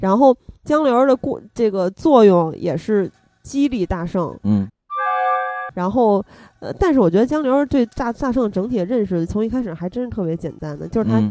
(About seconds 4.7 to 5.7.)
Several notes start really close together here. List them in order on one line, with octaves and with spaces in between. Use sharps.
D6 C5 G#5 F#5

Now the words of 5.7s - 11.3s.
然后，呃，但是我觉得江流儿对大大圣整体的认识，从一开始还真是特别简单的，就是他嗯。